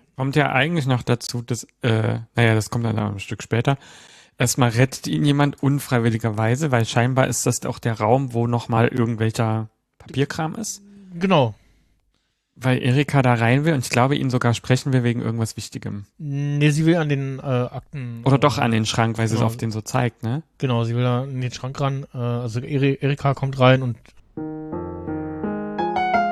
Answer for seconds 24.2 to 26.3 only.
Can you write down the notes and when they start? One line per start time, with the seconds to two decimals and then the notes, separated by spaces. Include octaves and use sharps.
24.37 D#3
24.72 F2
25.07 D#3
25.43 G#3
25.78 F3 G#5
25.96 F#5
26.14 G#3 F5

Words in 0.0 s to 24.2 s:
kommt ja eigentlich noch dazu, dass, äh, naja, das kommt dann ein Stück später. Erstmal rettet ihn jemand unfreiwilligerweise, weil scheinbar ist das auch der Raum, wo nochmal irgendwelcher Papierkram ist. genau. Weil Erika da rein will und ich glaube, ihn sogar sprechen wir wegen irgendwas Wichtigem. Nee, sie will an den äh, Akten. Oder doch an den Schrank, weil sie es Genau. auf den so zeigt, ne? Genau, sie will da an den Schrank ran. Äh, also Eri- Erika kommt rein und